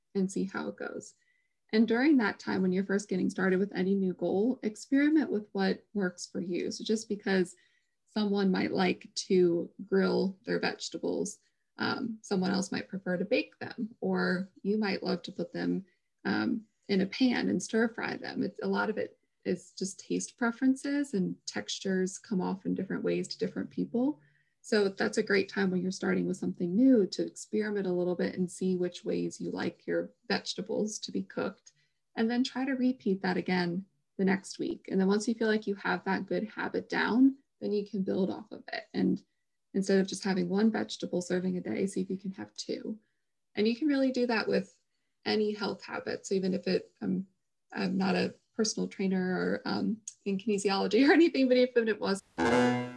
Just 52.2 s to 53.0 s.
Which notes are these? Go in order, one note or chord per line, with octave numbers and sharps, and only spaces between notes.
E2
A#2
B2